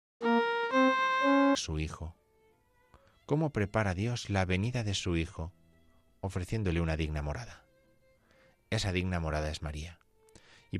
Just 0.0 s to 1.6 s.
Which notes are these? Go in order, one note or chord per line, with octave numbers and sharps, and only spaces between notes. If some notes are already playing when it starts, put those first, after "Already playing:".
A#3 A#4
C4 C5
C#4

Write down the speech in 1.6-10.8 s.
su Hijo? ¿Cómo prepara Dios la venida de su Hijo, ofreciéndole una digna morada? Esa digna morada es María. Y